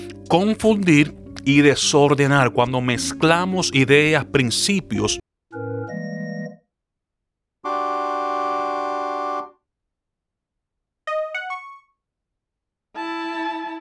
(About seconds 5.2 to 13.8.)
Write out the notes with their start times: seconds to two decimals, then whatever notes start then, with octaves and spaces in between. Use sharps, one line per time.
5.53 A2 C#4 A#4 B4
5.89 E3 G3 G#3 A#3 A#6
7.65 D4 F#4 G4 C6 D6
11.07 D#5
11.34 F#5
11.50 C#6
12.96 E4 A5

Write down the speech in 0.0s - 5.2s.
Confundir y desordenar, cuando mezclamos ideas, principios